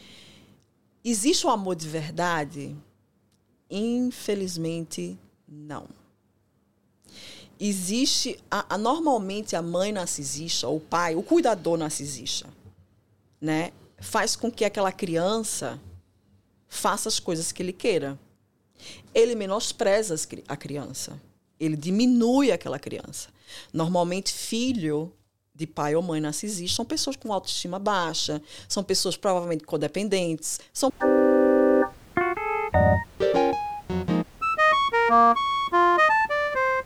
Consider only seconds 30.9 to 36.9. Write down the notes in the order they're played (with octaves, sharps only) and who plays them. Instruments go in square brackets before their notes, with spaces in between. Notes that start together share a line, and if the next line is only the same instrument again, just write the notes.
[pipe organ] C4 D#4 G4 B4 C5 D5
[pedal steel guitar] F4 F#4
G#4 A4
[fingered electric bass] F2 G#2 [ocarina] D5 [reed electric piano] D#5 F#5 [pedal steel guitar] A#5
[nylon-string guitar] G4 A4 A#4 C5 D5
C#4 F4 A#4 C#5 G5 G#5
G#5
F2 F#3
F3 G#3 A#3 D#4
[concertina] E6
D#5
C#6
A#4
A#3
C#6
F4
D#5
A5
D5
C5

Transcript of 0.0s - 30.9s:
Existe o amor de verdade? Infelizmente, não. Existe. A, a, normalmente, a mãe narcisista, ou o pai, o cuidador narcisista, né, faz com que aquela criança faça as coisas que ele queira. Ele menospreza a criança. Ele diminui aquela criança. Normalmente, filho de pai ou mãe narcisista são pessoas com autoestima baixa, são pessoas provavelmente codependentes, são